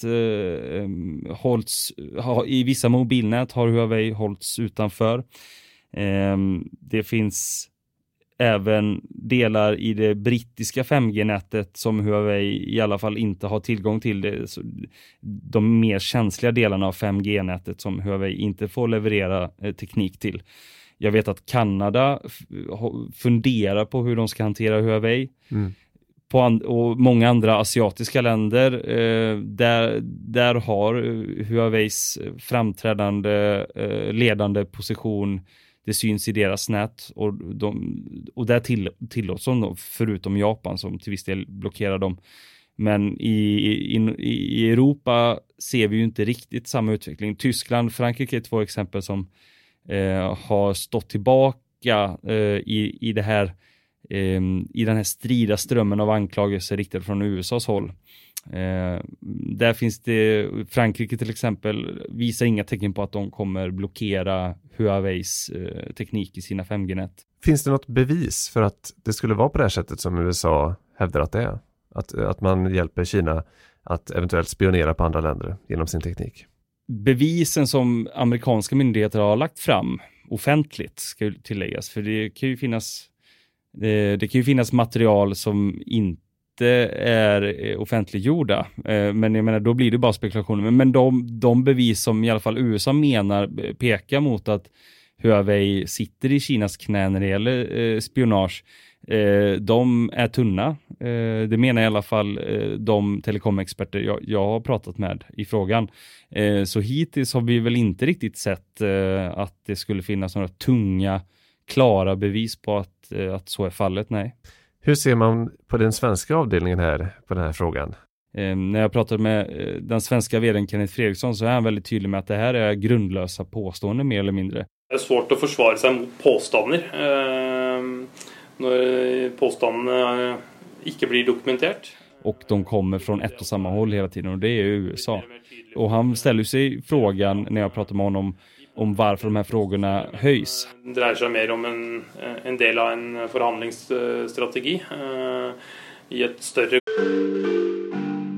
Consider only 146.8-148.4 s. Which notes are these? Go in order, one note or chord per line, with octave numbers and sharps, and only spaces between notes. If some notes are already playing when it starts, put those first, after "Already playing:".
A4
G3 D4 G4 A#4
G4
F4 A4
D3 G3 A#3 D4